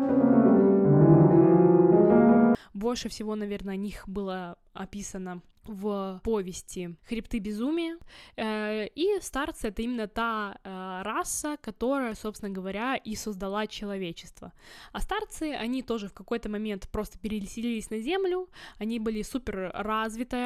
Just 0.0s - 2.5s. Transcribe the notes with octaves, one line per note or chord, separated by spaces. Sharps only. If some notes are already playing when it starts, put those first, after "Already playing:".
Already playing: C4 C#4
B3
A#3
A3
G3
D3
D#3
E3
F3
F#3
E3
F3
G#3
A#3
B3